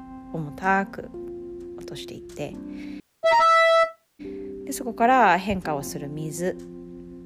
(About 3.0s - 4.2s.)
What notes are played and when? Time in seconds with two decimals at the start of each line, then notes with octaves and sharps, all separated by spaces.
3.25 E5
3.32 A#5
3.40 E5